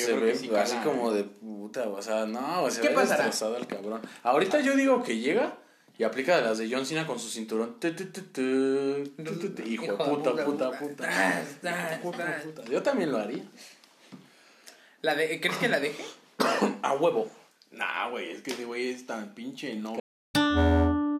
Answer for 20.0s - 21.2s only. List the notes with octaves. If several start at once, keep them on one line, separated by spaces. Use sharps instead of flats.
D4
E2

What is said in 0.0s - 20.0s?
se ve sí así cala, como güey. de puta, o sea, no, güey, se ¿Qué ve pasará? destrozado el cabrón. Ahorita yo digo que llega y aplica de las de John Cena con su cinturón. Tu, tu, tu, tu, tu, tu, tu. Hijo de puta, puta, puta. Tras, tras, Puta, tras. puta. Yo también lo haría. ¿La de, ¿Crees que la deje? A huevo. Nah, güey, es que ese güey es tan pinche noble.